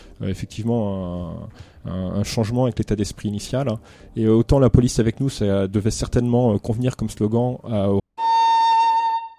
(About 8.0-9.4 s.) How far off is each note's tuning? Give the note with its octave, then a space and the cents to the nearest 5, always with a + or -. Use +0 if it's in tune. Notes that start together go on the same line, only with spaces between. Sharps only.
A#5 -40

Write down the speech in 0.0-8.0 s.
euh, effectivement un, un, un changement avec l'état d'esprit initial. Et autant la police avec nous, ça devait certainement euh, convenir comme slogan à- au